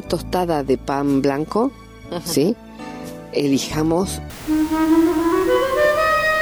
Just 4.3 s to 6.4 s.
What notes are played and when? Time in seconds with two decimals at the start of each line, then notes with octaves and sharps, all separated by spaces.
4.47 D#4
4.69 D#4
4.90 E4
5.04 F4
5.12 D#4
5.19 E4
5.32 F#4
5.47 B4
5.61 C5
5.76 D5
5.96 D#5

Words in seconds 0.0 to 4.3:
tostada de pan blanco sí elijamos